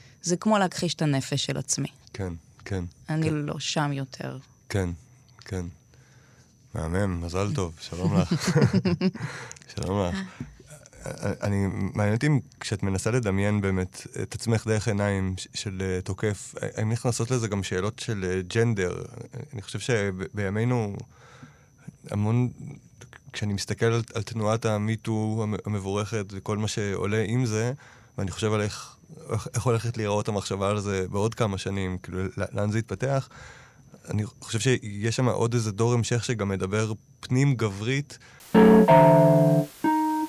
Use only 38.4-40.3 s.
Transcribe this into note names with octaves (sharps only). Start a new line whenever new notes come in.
F#3 A3 C#4 D#4 A4
D3 E3 C5 E5 A#5
D#4